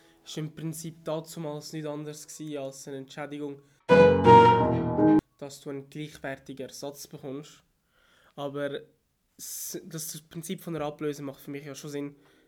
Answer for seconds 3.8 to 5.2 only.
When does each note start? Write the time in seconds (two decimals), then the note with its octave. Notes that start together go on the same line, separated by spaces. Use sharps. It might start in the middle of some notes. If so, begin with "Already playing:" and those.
3.89 F#1 F#2 C#3 B4
4.24 B1 A#2 F#3 A#4
4.60 E1 E2 B2
4.97 D#3 G#3 D#4